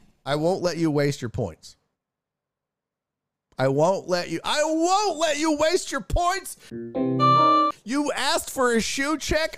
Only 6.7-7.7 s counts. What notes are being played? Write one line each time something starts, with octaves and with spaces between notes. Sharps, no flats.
A#2
C3 E3 C4
D5
C#4 D#4 A#4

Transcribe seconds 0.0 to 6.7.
I won't let you waste your points. I won't let you. I won't let you waste your points.